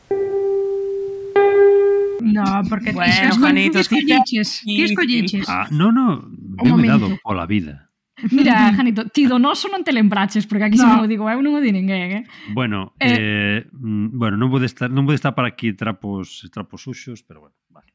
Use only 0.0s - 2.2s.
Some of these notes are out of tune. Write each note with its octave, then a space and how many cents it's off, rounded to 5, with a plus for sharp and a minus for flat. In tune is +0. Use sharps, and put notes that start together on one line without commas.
G4 +10
G4 +40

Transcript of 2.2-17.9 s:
Eh? No, porque bueno, xa Juanito, que escolliches. Que escolliches. Ah, no, no, ben dado pola vida. Mira, Janito, ti do noso non te lembraches, porque aquí no. se non o digo eu, non o di ninguén, eh? Bueno, eh, eh mm, bueno, non vou estar non vou estar para aquí trapos trapos suxos, pero bueno.